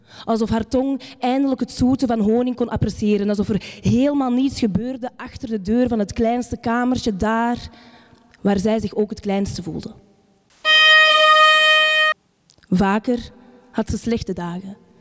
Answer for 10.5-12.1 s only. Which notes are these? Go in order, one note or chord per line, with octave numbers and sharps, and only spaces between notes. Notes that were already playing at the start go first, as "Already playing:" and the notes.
D#5
D#5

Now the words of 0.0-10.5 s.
Alsof haar tong eindelijk het zoete van honing kon appreciëren. Alsof er helemaal niets gebeurde achter de deur van het kleinste kamertje daar waar zij zich ook het kleinste voelde.